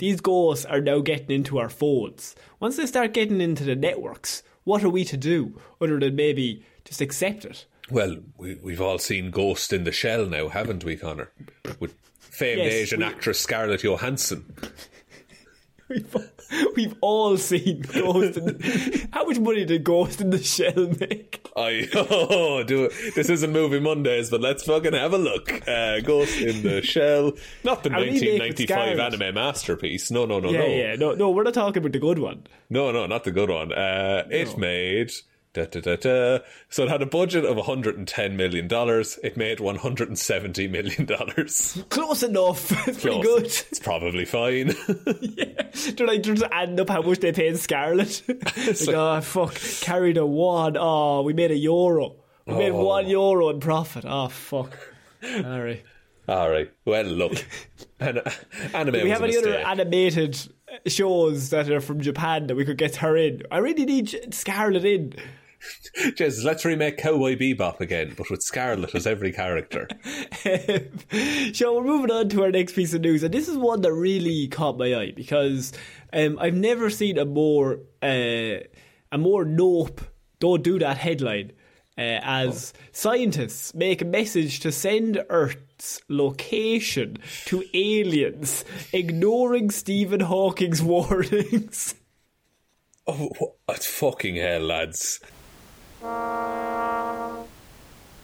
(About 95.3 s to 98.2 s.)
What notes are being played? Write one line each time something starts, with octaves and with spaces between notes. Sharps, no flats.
A2 A#3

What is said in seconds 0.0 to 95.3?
These ghosts are now getting into our phones. Once they start getting into the networks, what are we to do other than maybe just accept it? Well, we, we've all seen Ghost in the Shell now, haven't we, Connor? With famed Yes, Asian we- actress Scarlett Johansson. We've, we've all seen Ghost in the, How much money did Ghost in the Shell make? I oh, do it. This isn't Movie Mondays, but let's fucking have a look. Uh, Ghost in the Shell, not the remake with 1995 anime masterpiece. No, no, no, yeah, no, yeah. No, no, we're not talking about the good one. no, no, not the good one. Uh, It made. Da, da, da, da. So it had a budget of 110 million dollars. It made 170 million dollars. Close enough. It's pretty good. It's probably fine. They're like just adding up how much they paid Scarlett. like, oh fuck, carried a one. Oh, we made a euro. We made Oh. one euro in profit. Oh fuck. All right. All right. Well, look, an- anime Do we have any other animated shows that are from Japan that we could get her in? I really need Scarlett in. Jesus, let's remake Cowboy Bebop again, but with Scarlett as every character. so we're moving on to our next piece of news, and this is one that really caught my eye because um, I've never seen a more uh, a more nope. Don't do that headline. Uh, as scientists make a message to send Earth's location to aliens, ignoring Stephen Hawking's warnings. Oh, what, fucking hell, lads.